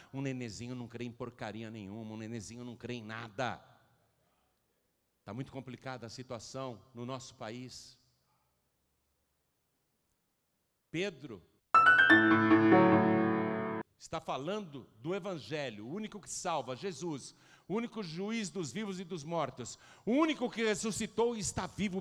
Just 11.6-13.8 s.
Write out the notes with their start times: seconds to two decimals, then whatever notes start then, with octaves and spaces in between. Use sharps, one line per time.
11.74 E6
11.86 F#6
11.98 G6
12.10 A2 A6
12.31 A2
12.50 A2
12.72 F#3
12.92 A2